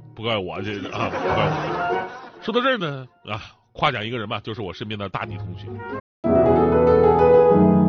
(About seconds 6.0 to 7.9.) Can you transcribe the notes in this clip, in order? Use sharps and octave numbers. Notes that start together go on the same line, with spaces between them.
E1 E2 C#3 E4
F#4
G#4
A4
B4
A4
G#4
B4
G#4
F#2 D#3 A3